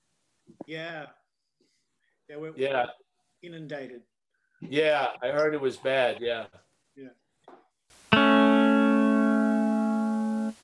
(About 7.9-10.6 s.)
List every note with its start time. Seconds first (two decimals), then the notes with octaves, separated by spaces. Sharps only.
8.13 A3 C#4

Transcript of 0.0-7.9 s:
Yeah. Yeah, we're Yeah. inundated. Yeah, I heard it was bad. Yeah.